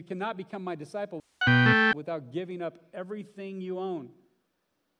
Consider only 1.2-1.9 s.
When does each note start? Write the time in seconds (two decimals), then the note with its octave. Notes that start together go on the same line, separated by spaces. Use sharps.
1.41 F#5
1.47 B2 G5
1.66 A3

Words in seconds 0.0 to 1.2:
cannot become my disciple